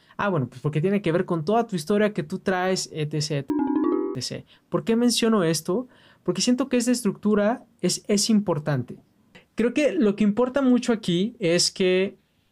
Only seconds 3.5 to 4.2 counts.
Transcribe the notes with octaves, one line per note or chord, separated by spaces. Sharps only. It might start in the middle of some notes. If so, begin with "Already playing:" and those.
Already playing: D4 D#4
C4
D4
D#4
F4
G4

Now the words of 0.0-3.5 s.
Ah, bueno, pues porque tiene que ver con toda tu historia que tú traes, etc.,